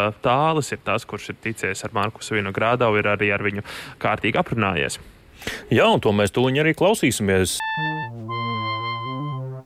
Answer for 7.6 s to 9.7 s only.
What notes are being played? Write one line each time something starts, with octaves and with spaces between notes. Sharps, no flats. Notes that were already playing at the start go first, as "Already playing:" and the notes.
Already playing: A5
D#3
A#2
A2
A#2 C6
A2
A#2
C3
D3
C3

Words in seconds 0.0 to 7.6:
Tālis ir tas, kurš ir ticies ar Markusu Vinogrādovu, ir arī ar viņu kārtīgi aprunājies. Jā, un to mēs tūlīt arī klausīsimies.